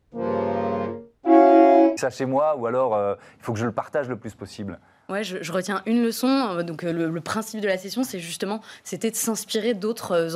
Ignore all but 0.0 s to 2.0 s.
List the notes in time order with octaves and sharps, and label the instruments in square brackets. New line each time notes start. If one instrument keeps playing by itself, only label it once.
[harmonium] G2 F3 [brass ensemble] C#3 A#3
[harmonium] C#4 [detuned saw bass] E4 [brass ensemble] F#4 F5